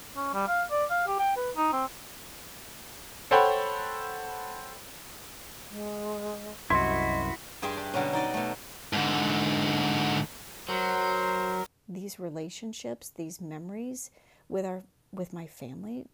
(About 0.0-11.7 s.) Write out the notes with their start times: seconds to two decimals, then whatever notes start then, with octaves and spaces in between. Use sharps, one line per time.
0.16 C#4
0.34 G3
0.48 F5
0.71 D5
0.91 F5
1.07 G4
1.19 G5
1.36 B4
1.56 D#4
1.73 C4
3.31 A4 C5 C#5 F#5 G5 B5
5.70 G#3
6.70 C2 F#2 E4 F#4 D#5 C6
7.62 G2 G4 G#4 E5 G5 C6
7.77 D4
7.93 B2 D3 F#3 G3 C#4
8.13 D#4 D5 D#5
8.34 B2 A3
8.93 G#2 D3
10.69 F#3 A#4 C5